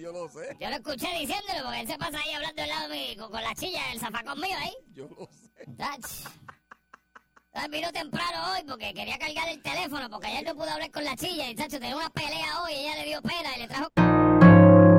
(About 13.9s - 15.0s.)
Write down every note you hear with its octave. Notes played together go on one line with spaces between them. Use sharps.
A#1 D#4
G#2 F3 C#4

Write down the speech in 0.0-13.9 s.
yo lo sé. Yo lo escuché diciéndolo porque él se pasa ahí hablando al lado de mí, con, con la chilla del zafacón mío ahí. Yo lo sé. Vino temprano hoy porque quería cargar el teléfono porque ayer no pudo hablar con la chilla y chacho tenía una pelea hoy y ella le dio pena y le trajo